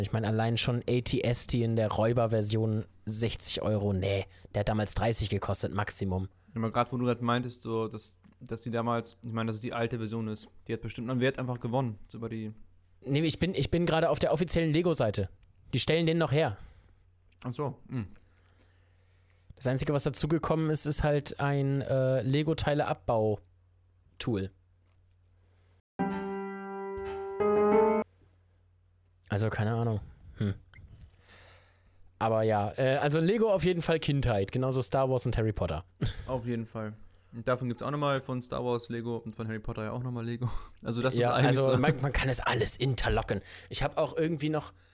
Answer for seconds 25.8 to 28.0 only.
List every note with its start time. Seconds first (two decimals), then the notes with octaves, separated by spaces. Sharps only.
25.99 G3 G4
27.40 G#3 G#4
27.56 G#3 G#4
27.71 A3 A4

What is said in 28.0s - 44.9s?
Also keine Ahnung. Hm. Aber ja, äh, also Lego auf jeden Fall Kindheit, genauso Star Wars und Harry Potter. Auf jeden Fall. Und davon gibt es auch nochmal von Star Wars Lego und von Harry Potter ja auch nochmal Lego. Also das ja, ist eigentlich also so. man, man kann es alles interlocken. Ich habe auch irgendwie noch,